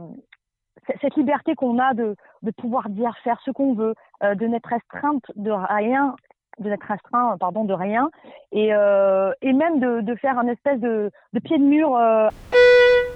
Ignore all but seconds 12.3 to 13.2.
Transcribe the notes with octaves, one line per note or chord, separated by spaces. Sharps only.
B4